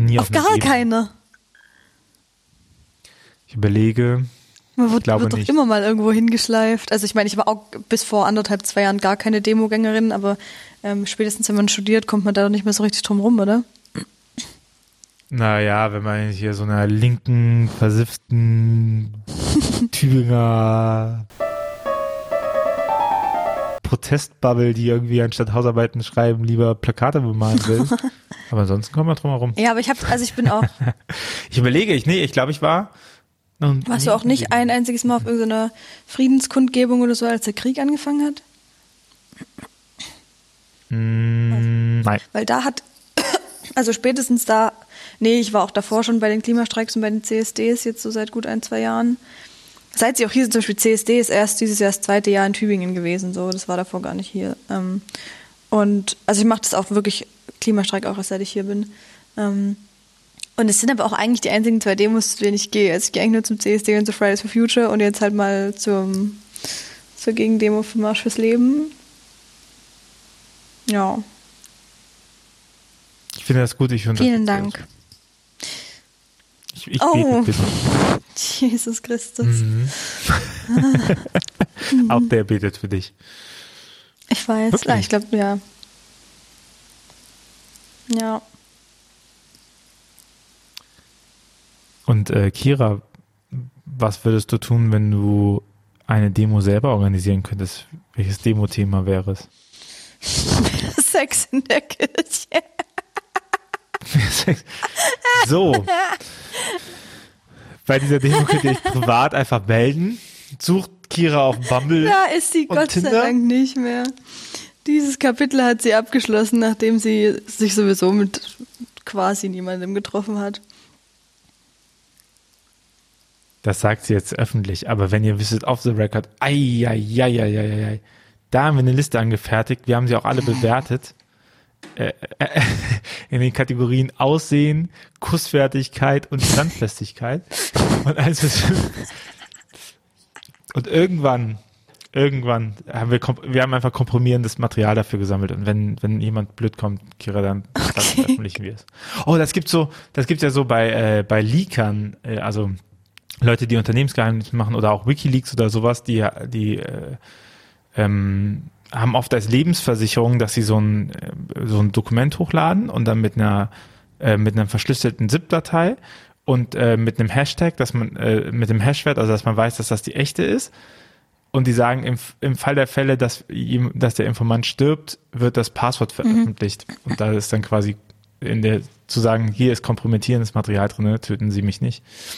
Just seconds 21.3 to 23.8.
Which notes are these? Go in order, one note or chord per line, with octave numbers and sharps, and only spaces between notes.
D5 E5
C#5 D#5
D5 E5
C#5 D#5
C#5 D#5
D5 E5
D5 E5
G5 A5
G#5 A#5
G5 A5
G5 A5
D#5 F5
D5 E5
C#5 D#5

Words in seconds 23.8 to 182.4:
Protestbubble, die irgendwie anstatt Hausarbeiten schreiben, lieber Plakate bemalen will. Aber ansonsten kommt man drum herum. Ja, aber ich habe, also ich bin auch, Ich überlege, ich, nee, ich glaube, ich war. warst du auch nicht ein einziges Mal auf irgendeiner Friedenskundgebung oder so, als der Krieg angefangen hat? Mm, nein. Weil da hat, also spätestens da, nee, ich war auch davor schon bei den Klimastreiks und bei den CSDs jetzt so seit gut ein, zwei Jahren. Seit sie auch hier sind, zum Beispiel CSD ist erst dieses Jahr das zweite Jahr in Tübingen gewesen, so, das war davor gar nicht hier. Ähm, und also ich mache das auch wirklich, Klimastreik auch seit ich hier bin. Ähm, und es sind aber auch eigentlich die einzigen zwei Demos, zu denen ich gehe. Also ich gehe eigentlich nur zum CSD und zu Fridays for Future und jetzt halt mal zum, zur Gegendemo für Marsch fürs Leben. Ja. Ich finde das gut, ich Vielen Dank. Ich, ich Oh. bitte. Jesus Christus. Mhm. Auch der betet für dich. Ich weiß. Wirklich? Ah, ich glaube, ja. Ja. Und äh, Kira, was würdest du tun, wenn du eine Demo selber organisieren könntest? Welches Demo-Thema wäre es? Sex in der Kirche. So. Bei dieser Demo könnt ihr euch privat einfach melden. Sucht Kira auf Bumble. Da ist sie Gott sei Tinder? Dank nicht mehr. Dieses Kapitel hat sie abgeschlossen, nachdem sie sich sowieso mit quasi niemandem getroffen hat. Das sagt sie jetzt öffentlich, aber wenn ihr wisst, off the record, ei, ei, ei, ei, ei, ei, da haben wir eine Liste angefertigt, wir haben sie auch alle bewertet. Äh, äh, in den Kategorien Aussehen, Kussfertigkeit und Standfestigkeit. Und, also, und irgendwann, irgendwann haben wir, wir haben einfach komprimierendes Material dafür gesammelt. Und wenn, wenn jemand blöd kommt, Kira, dann, dann Okay. veröffentlichen wir es. Oh, das gibt so, das gibt's ja so bei, äh, bei Leakern, äh, also Leute, die Unternehmensgeheimnisse machen oder auch WikiLeaks oder sowas, die, die äh, ähm, haben oft als Lebensversicherung, dass sie so ein, äh, so ein Dokument hochladen und dann mit einer, äh, mit einer verschlüsselten ZIP-Datei und äh, mit einem Hashtag, dass man, äh, mit dem Hashwert, also dass man weiß, dass das die echte ist. Und die sagen, im, im Fall der Fälle, dass, ihm, dass der Informant stirbt, wird das Passwort veröffentlicht. Und da ist dann quasi in der, zu sagen, hier ist kompromittierendes Material drin, töten Sie mich nicht.